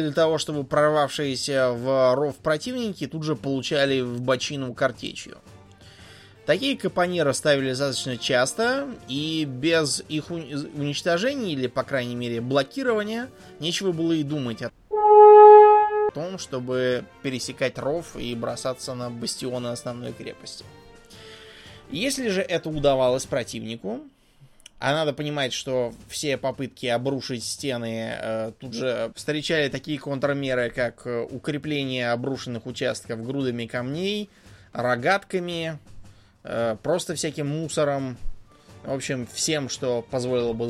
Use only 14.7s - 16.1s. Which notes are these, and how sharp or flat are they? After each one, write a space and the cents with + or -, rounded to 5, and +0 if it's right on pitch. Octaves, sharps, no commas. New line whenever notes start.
G#4 +25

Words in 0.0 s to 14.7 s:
для того, чтобы прорвавшиеся в ров противники тут же получали в бочину картечью. Такие капониры ставили достаточно часто, и без их уничтожения, или, по крайней мере, блокирования, нечего было и думать о